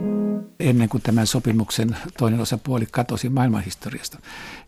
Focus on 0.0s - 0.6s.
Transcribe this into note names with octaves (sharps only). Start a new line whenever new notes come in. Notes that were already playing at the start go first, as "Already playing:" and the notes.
Already playing: F3 G#3 B3 D#4 G#4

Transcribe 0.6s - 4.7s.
ennen kuin tämän sopimuksen toinen osapuoli katosi maailmanhistoriasta.